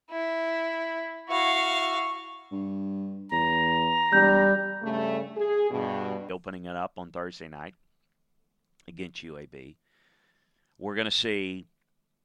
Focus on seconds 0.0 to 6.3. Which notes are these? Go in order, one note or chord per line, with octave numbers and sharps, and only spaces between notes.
E4
E4 F#4 F5 C#6
G2
E2 A#5
E1 G3 G6
G2 C#3 A3
G#4
G2 B2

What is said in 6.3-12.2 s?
opening it up on Thursday night against UAB. We're going to see